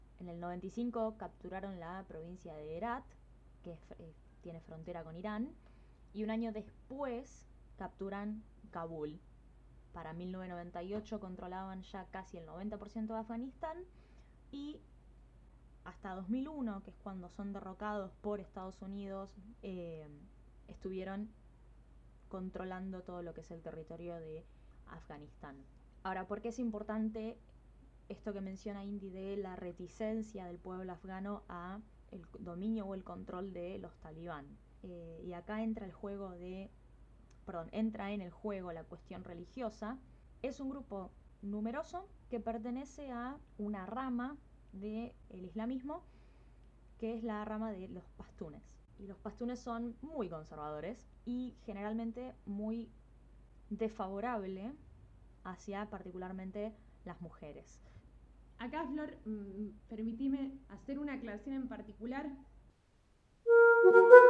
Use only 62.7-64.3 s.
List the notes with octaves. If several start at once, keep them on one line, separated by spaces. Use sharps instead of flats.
A#4
F#4
A#4
B4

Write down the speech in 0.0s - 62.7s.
en, el 95 capturaron la provincia de Herat, que eh, tiene frontera con Irán, y un año después capturan Kabul. Para 1998 controlaban ya casi el 90% de Afganistán y hasta 2001, que es cuando son derrocados por Estados Unidos, eh, estuvieron controlando todo lo que es el territorio de Afganistán. Ahora, ¿por qué es importante esto que menciona Indy de la reticencia del pueblo afgano a el dominio o el control de los talibán? Eh, y acá entra el juego de, perdón, entra en el juego la cuestión religiosa. Es un grupo numeroso que pertenece a una rama del islamismo que es la rama de los pastunes. Y los pastunes son muy conservadores y generalmente muy desfavorable hacia particularmente las mujeres. Acá, Flor, mm, permitime hacer una aclaración en particular.